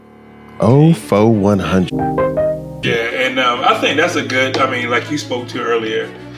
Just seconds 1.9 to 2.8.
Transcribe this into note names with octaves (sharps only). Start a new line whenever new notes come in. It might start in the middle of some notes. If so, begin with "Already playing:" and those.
Already playing: C2 C3 D#3
G5
C5
D#5